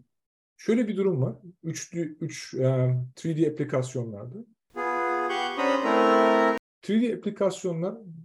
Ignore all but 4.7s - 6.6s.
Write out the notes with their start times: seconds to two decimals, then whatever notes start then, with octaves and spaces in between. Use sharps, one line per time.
4.76 B3 F4 G#4
5.29 G4 F#5 C#6 G6
5.58 C#4 D4 C5 A#5 B5 D#6
5.84 A3 C4 E4 A#4 A#5